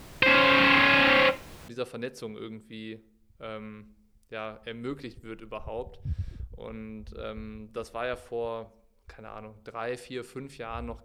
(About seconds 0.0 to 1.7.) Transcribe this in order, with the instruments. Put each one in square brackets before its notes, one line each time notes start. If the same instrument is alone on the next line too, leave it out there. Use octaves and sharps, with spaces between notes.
[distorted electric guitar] C#4 C5